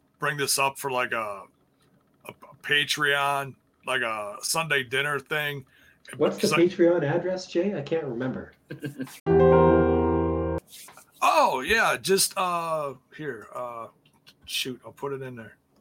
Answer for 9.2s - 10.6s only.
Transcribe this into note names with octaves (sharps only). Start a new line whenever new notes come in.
E2 E3 G4
C5
A#4
E2 E3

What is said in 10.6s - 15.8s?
Oh yeah, just uh here. Uh shoot, I'll put it in there.